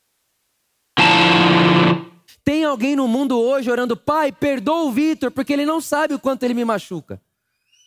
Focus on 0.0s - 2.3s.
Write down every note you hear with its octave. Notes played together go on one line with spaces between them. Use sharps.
D3 F3 E4 A5 A#5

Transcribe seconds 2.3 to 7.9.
Tem alguém no mundo hoje orando, Pai, perdoa o Vitor, porque ele não sabe o quanto ele me machuca.